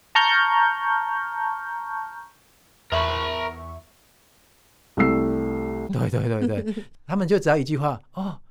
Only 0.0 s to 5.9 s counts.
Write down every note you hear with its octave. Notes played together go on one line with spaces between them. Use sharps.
A5 A#5 C#6 F6 G6
E2 A#4 E5 B5 C#6
C2 G3 A3 E6 C7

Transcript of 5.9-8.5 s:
对对对对， 他们就只要一句话哦。